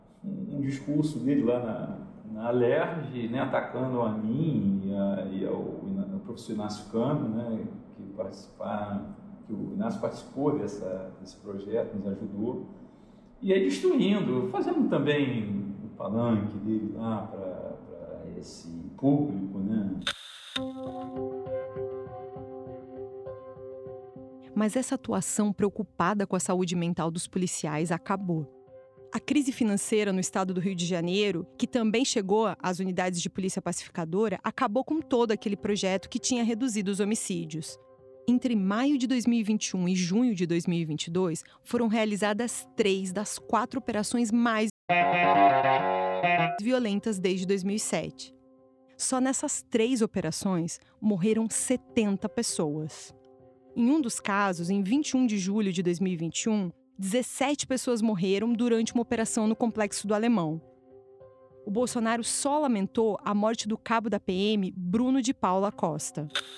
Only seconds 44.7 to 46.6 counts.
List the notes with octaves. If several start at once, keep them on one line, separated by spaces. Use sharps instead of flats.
F3
F#2
F3
F#2
G2
C3
C3
F#2
F3
E3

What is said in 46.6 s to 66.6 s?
violentas desde 2007. Só nessas três operações morreram 70 pessoas. Em um dos casos, em 21 de julho de 2021, 17 pessoas morreram durante uma operação no complexo do Alemão. O Bolsonaro só lamentou a morte do cabo da PM, Bruno de Paula Costa.